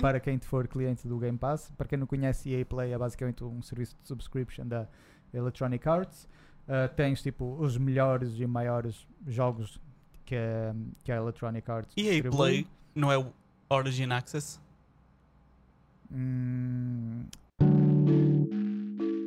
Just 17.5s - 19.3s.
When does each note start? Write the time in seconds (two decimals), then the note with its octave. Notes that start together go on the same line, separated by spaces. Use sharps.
17.61 D3 F#3 G#3
18.06 C#4 E4 A4
18.51 G#3
18.97 C#4 E4 A4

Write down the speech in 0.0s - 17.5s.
para quem for cliente do Game Pass. Para quem não conhece, EA Play é basicamente um serviço de subscription da Electronic Arts. Uh, tens tipo os melhores e maiores jogos que, a- que a Electronic Arts EA distribui. Play não é o Origin Access? Hum,